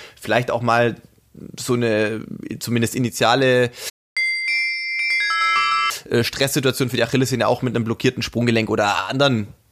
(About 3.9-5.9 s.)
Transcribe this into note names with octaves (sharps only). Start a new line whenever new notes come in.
C7
D7
D7
C7
G#6
E6
E6
D6
E6